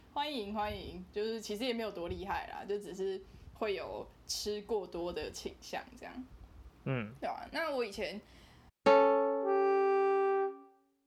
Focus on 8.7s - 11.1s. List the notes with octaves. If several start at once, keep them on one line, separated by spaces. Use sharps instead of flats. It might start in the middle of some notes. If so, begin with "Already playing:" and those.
C#4 A4
G4